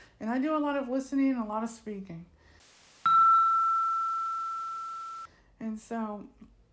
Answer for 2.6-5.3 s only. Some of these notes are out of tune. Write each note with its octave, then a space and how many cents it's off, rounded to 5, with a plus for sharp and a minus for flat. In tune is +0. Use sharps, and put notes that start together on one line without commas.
E6 +25